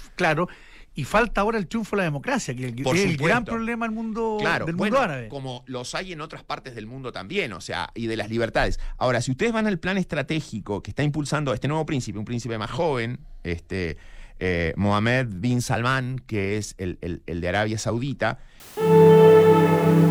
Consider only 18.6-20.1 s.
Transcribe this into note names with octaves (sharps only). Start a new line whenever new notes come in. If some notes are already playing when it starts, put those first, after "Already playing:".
G2 E3 A4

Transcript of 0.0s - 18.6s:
claro. Y falta ahora el triunfo de la democracia, que, es el gran problema del mundo, del mundo árabe. Como los hay en otras partes del mundo también, o sea, y de las libertades. Ahora, si ustedes van al plan estratégico que está impulsando este nuevo príncipe, un príncipe más joven, este, eh, Mohamed bin Salman, que es el, de Arabia Saudita,